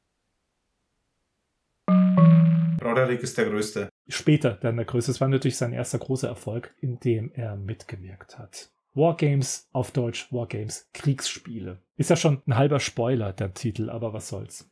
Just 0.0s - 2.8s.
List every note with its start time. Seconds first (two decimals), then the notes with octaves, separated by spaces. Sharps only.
1.88 F#3
2.17 E3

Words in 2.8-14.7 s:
Broderick ist der Größte. Später dann der Größte. Es war natürlich sein erster großer Erfolg, in dem er mitgewirkt hat. Wargames auf Deutsch, Wargames, Kriegsspiele. Ist ja schon ein halber Spoiler, der Titel, aber was soll's.